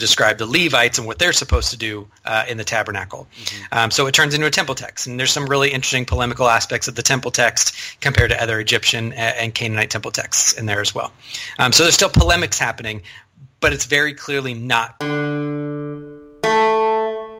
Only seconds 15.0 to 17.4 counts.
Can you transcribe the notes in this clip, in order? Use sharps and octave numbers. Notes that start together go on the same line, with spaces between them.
D3
A3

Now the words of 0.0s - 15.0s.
describe the Levites and what they're supposed to do uh, in the tabernacle. Mm-hmm. Um, so it turns into a temple text, and there's some really interesting polemical aspects of the temple text compared to other Egyptian and Canaanite temple texts in there as well. Um, so there's still polemics happening, but it's very clearly not